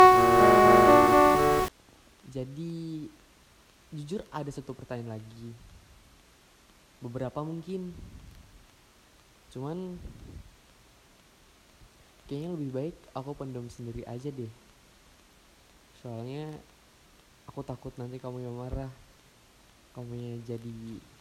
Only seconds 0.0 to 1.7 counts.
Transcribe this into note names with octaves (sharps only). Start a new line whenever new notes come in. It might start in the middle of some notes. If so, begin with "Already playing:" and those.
Already playing: F#4
A#2
G#3
A#2
D4
D4
D3